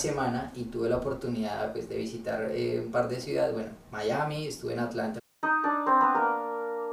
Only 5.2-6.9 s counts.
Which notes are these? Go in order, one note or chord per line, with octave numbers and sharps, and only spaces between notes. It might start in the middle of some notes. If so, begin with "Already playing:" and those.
D#4 D#5
D4 D5
C4 C5
B3 B4
A#3 A#4